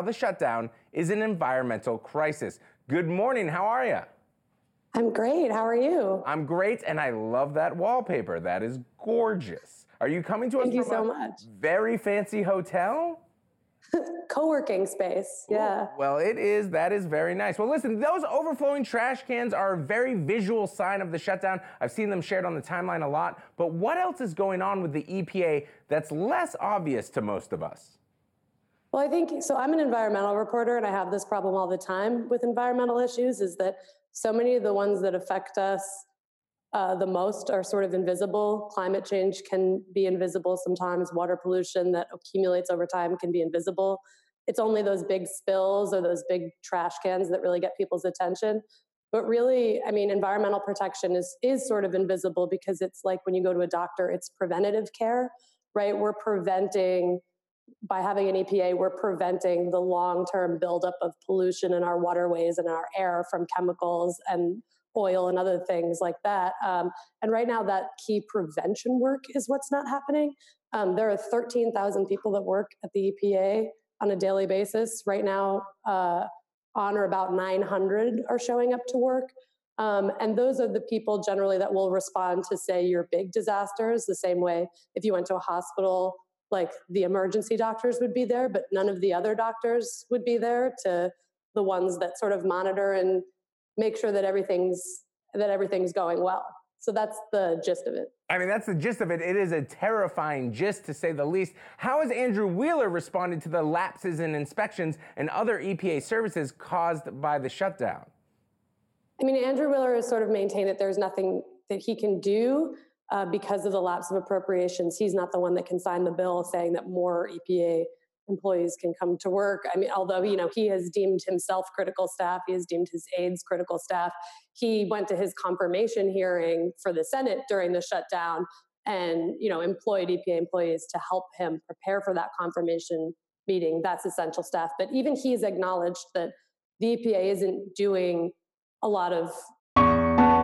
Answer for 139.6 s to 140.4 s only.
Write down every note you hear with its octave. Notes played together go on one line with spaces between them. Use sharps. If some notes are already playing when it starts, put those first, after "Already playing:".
E2 C#6
B3 A5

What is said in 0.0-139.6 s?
the shutdown is an environmental crisis. Good morning, how are you? I'm great. How are you? I'm great, and I love that wallpaper. That is gorgeous. Are you coming to us Thank you from so a much. very fancy hotel? Co-working space. Yeah. Well, it is. That is very nice. Well, listen, those overflowing trash cans are a very visual sign of the shutdown. I've seen them shared on the timeline a lot. But what else is going on with the EPA that's less obvious to most of us? Well, I think so. I'm an environmental reporter, and I have this problem all the time with environmental issues. Is that so many of the ones that affect us uh, the most are sort of invisible. Climate change can be invisible sometimes. Water pollution that accumulates over time can be invisible. It's only those big spills or those big trash cans that really get people's attention. But really, I mean, environmental protection is is sort of invisible because it's like when you go to a doctor, it's preventative care, right? We're preventing by having an EPA, we're preventing the long-term buildup of pollution in our waterways and our air from chemicals and oil and other things like that. Um, and right now, that key prevention work is what's not happening. Um, there are 13,000 people that work at the EPA on a daily basis. Right now, uh, on or about 900 are showing up to work. Um, and those are the people generally that will respond to, say, your big disasters, the same way if you went to a hospital, like the emergency doctors would be there, but none of the other doctors would be there to the ones that sort of monitor and make sure that everything's that everything's going well. So that's the gist of it. I mean, that's the gist of it. It is a terrifying gist, to say the least. How has Andrew Wheeler responded to the lapses in inspections and other EPA services caused by the shutdown? I mean, Andrew Wheeler has sort of maintained that there's nothing that he can do uh, because of the lapse of appropriations. He's not the one that can sign the bill saying that more EPA employees can come to work. I mean, although you know he has deemed himself critical staff, he has deemed his aides critical staff. He went to his confirmation hearing for the Senate during the shutdown, and you know employed EPA employees to help him prepare for that confirmation meeting. That's essential staff. But even he's acknowledged that the EPA isn't doing a lot of